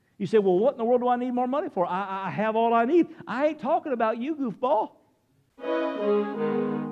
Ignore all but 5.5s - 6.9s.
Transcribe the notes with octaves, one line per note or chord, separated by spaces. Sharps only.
C#4 E4 B4 D#5
G#3 C#4 G#4
D#3 G#3 B3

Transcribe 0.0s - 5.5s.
You say, well, what in the world do I need more money for? I, I have all I need. I ain't talking about you, goofball.